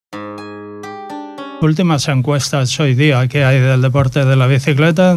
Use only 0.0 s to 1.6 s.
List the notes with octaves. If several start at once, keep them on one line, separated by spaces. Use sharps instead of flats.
G#2
G#5
G4
D4
C#4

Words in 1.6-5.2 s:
últimas encuestas hoy día que hay del deporte de la bicicleta,